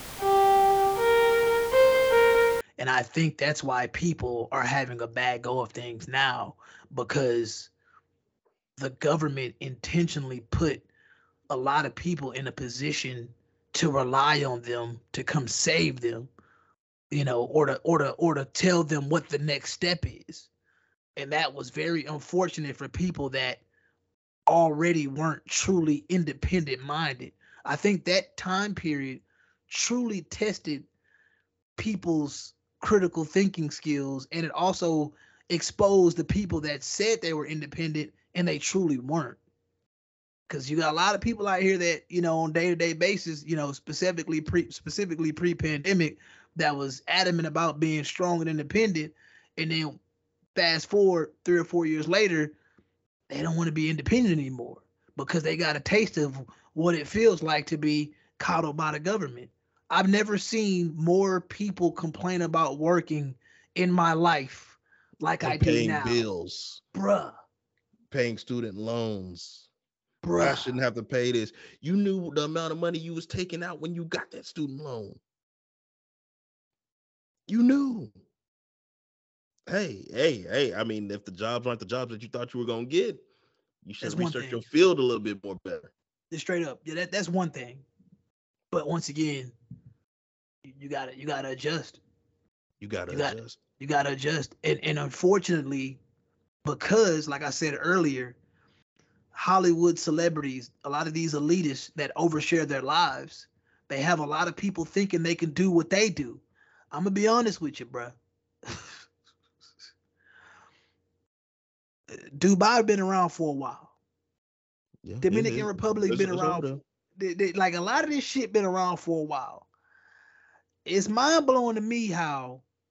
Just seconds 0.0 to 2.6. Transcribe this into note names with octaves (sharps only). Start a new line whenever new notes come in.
G4
A#4
C5
A#4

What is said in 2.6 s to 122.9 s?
And I think that's why people are having a bad go of things now because the government intentionally put a lot of people in a position to rely on them to come save them, you know, or to or to or to tell them what the next step is. And that was very unfortunate for people that already weren't truly independent minded. I think that time period truly tested people's critical thinking skills and it also exposed the people that said they were independent and they truly weren't. Because you got a lot of people out here that you know on day-to-day basis you know specifically pre specifically pre-pandemic that was adamant about being strong and independent and then fast forward three or four years later they don't want to be independent anymore because they got a taste of what it feels like to be coddled by the government i've never seen more people complain about working in my life like i And do paying now bills, bruh paying student loans. Bruh. I shouldn't have to pay this. You knew the amount of money you was taking out when you got that student loan. You knew. Hey, hey, hey. I mean, if the jobs aren't the jobs that you thought you were gonna get, you should That's research your field a little bit more better. Just straight up. Yeah, that, that's one thing. But once again, you, gotta you gotta adjust. You gotta You got- adjust. You gotta adjust. And and unfortunately, because like I said earlier, Hollywood celebrities, a lot of these elitists that overshare their lives, they have a lot of people thinking they can do what they do. I'm gonna be honest with you, bruh. Dubai been around for a while. Yeah, Dominican Republic been around. they- they- like a lot of this shit been around for a while. It's mind blowing to me how